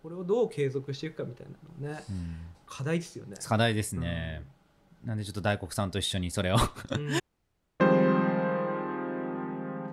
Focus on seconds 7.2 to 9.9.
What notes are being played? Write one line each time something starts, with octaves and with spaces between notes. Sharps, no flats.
D#3 F3 G3 G#3 C4 C5